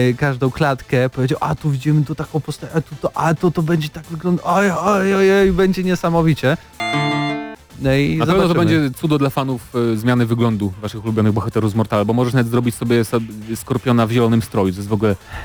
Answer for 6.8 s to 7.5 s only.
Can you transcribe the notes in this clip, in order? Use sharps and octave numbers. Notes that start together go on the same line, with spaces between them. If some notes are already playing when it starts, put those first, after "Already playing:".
Already playing: A2 F5
D3
D3
A3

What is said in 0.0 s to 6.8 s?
każdą klatkę powiedział, a tu widzimy tu taką postać, a tu to, a to to będzie tak wyglądać, oj, oj, oj, oj będzie niesamowicie.